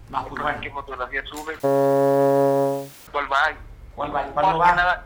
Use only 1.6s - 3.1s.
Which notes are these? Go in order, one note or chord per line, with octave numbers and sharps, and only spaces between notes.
C#3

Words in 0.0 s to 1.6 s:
Ah, pues ¿Qué fotografía sube?